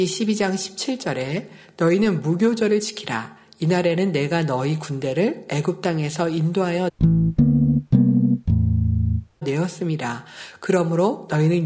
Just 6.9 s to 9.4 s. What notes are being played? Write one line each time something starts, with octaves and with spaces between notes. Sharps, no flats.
A1 E3
D2 D3 A#3 B3
C3 G3 A#3 B3
E2 A2